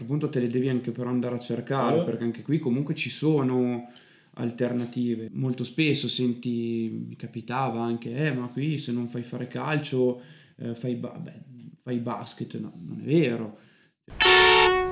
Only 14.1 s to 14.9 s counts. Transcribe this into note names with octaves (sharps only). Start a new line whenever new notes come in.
F#4 A4 A#4